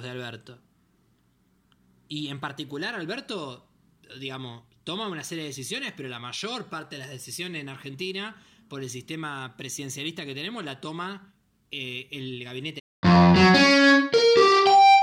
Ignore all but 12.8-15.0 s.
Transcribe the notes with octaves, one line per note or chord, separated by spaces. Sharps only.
F2
F#3
C#4
A#4
G4
G5